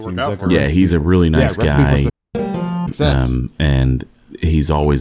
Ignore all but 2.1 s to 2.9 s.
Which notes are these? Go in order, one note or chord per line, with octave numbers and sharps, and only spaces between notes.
A#3
G3
F3